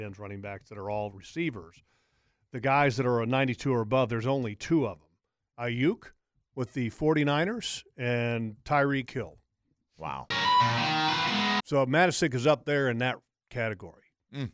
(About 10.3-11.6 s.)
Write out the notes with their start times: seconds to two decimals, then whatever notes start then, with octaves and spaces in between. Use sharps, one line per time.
10.31 A#4 C#5
10.45 B5
10.60 A#2
10.78 D#3
11.08 F4 B4
11.28 G#3 B3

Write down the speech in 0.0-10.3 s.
ends, running backs that are all receivers, the guys that are a 92 or above, there's only two of them Aiyuk with the 49ers and Tyreek Hill. wow.